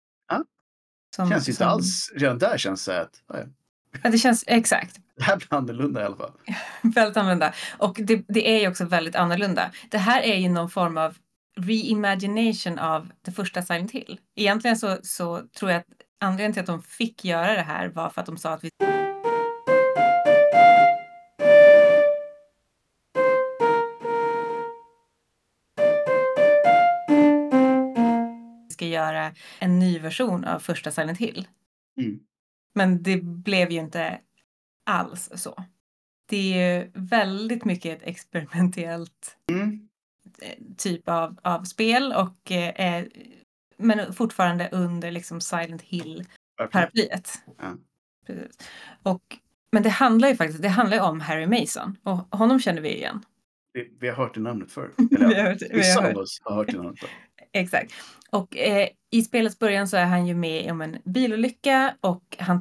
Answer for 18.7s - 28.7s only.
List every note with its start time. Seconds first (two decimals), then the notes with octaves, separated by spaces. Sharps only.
18.81 G4
19.24 A#4
19.68 C5
19.96 F5
20.26 D5
20.54 F5
21.43 D5
23.16 C5
23.61 A#4
24.04 A#4
25.78 D5
26.07 C5
26.37 D5
26.65 F5
27.09 D4
27.52 C4
27.96 A#3